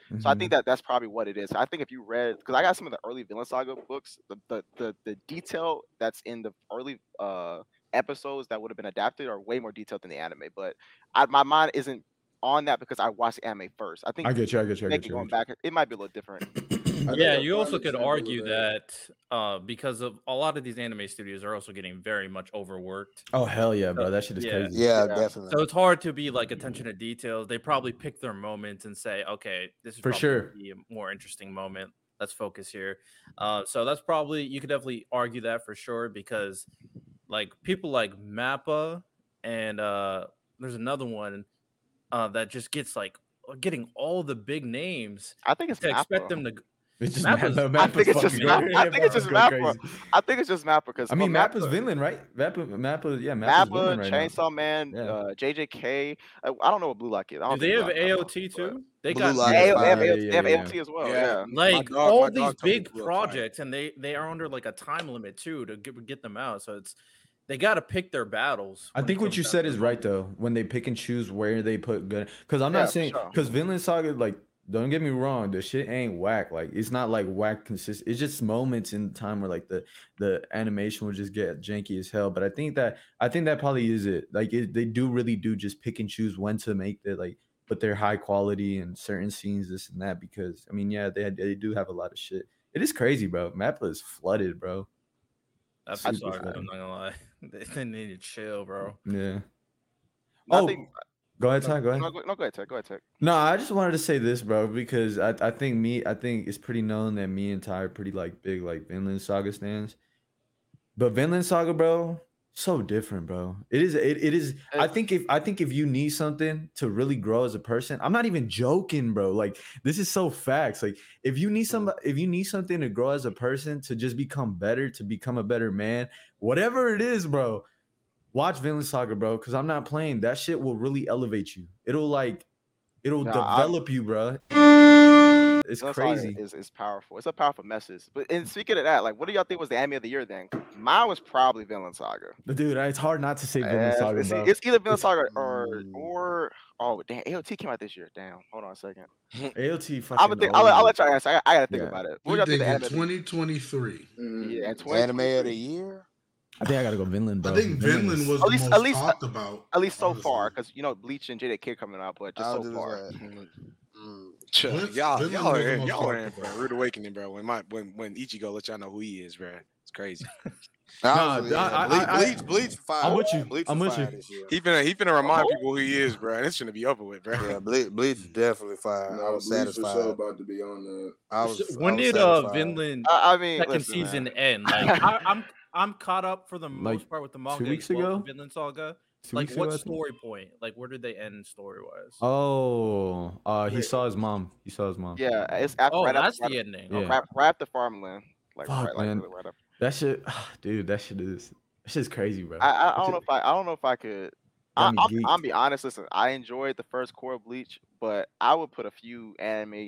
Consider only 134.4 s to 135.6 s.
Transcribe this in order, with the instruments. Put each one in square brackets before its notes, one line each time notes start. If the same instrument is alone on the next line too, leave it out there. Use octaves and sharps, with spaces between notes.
[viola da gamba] D4